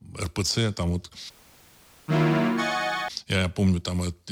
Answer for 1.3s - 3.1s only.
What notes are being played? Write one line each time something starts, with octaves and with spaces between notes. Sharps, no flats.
D#3 F#3 A#3 E4 F4
D#5 F#5 G#5 C#6 A6 C#7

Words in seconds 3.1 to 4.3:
я помню, там